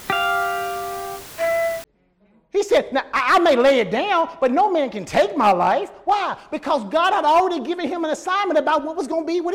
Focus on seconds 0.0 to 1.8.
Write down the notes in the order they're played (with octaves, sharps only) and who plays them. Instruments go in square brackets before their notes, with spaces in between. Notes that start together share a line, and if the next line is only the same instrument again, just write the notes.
[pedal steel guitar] G4 F5
[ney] E5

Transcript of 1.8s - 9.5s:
He said, Now I may lay it down, but no man can take my life. Why? Because God had already given him an assignment about what was going to be with